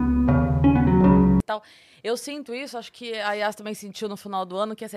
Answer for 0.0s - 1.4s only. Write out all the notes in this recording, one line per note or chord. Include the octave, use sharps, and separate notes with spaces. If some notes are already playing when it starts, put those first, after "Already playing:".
Already playing: C#2 B3
D#2 C#3
C#4
B3
F#3
C#2 C#3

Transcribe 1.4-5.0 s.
e tal. Eu sinto isso, acho que a Yas também sentiu no final do ano, que assim,